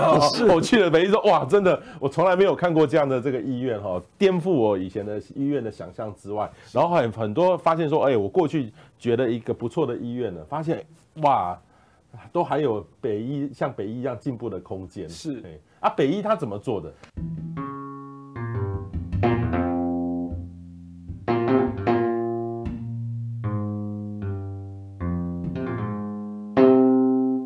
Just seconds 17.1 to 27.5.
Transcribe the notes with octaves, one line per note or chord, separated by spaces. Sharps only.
E3
E3
C#3
A#2
G2
F2
F2
G2
A#2
F2
E2
F2
F2
G2
A#2
C3
A#2
G#2
G2
A#2
A#2
G#2
G2
F2
C#3
C3
A#2
G#2
C3